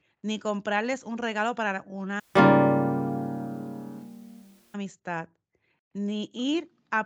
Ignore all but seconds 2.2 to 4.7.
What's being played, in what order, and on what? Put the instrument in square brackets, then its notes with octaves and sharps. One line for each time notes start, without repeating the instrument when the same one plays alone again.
[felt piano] G#2 C#3 [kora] G3 A#3 F4